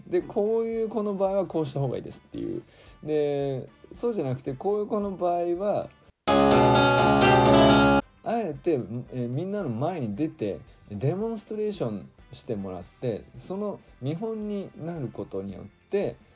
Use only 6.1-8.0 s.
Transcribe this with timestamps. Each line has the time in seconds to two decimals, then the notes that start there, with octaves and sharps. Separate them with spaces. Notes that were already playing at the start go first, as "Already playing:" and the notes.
6.28 C#2 G#4
6.51 B2
6.75 C#4
6.98 C#2
7.21 B2 G4
7.46 C#2
7.54 E4
7.69 C#4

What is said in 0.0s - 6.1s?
でこういう子の場合はこうした方がいいですっていうでそうじゃなくてこういう子の場合は